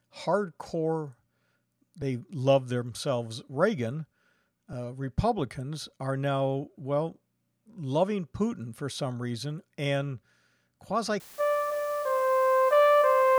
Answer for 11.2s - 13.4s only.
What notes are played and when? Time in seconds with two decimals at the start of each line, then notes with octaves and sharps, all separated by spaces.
11.38 D5
11.72 D5
12.05 C5
12.71 D5
13.04 C5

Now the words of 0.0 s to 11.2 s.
hardcore, they love themselves, Reagan, uh, Republicans are now, well, loving Putin for some reason and quasi